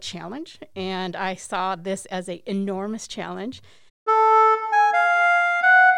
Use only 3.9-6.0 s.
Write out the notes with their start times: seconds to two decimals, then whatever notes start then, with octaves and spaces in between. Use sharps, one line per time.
4.07 A4
4.72 G#5
4.93 F5
5.63 F#5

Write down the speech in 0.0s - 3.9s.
challenge. And I saw this as an enormous challenge.